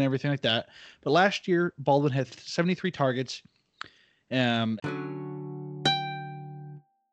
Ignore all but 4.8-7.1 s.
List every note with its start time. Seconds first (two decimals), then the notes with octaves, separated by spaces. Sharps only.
4.84 D3 F#3 C#4
5.85 G5